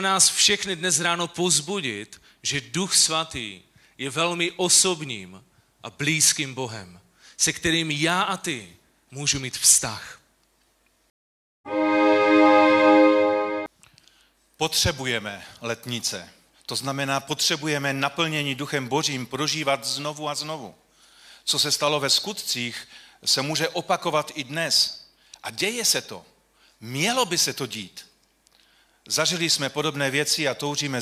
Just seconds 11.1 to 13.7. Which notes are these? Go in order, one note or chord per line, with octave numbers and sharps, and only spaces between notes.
D#4 G#4 C5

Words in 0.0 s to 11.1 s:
nás všechny dnes ráno pozbudit, že Duch Svatý je velmi osobním a blízkým Bohem, se kterým já a ty můžu mít vztah.